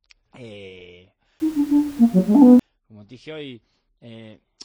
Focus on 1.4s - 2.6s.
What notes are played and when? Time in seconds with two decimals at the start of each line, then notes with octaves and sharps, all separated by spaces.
1.41 D#4
1.55 D4
1.70 D4
1.98 A#3
2.12 F#3
2.27 G#3
2.34 D4
2.41 B3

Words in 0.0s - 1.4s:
eh,